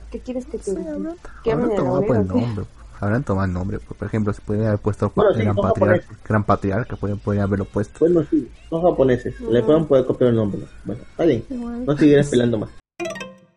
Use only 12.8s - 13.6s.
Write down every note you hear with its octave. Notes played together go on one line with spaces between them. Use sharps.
F4
E5
D5
A#5
C5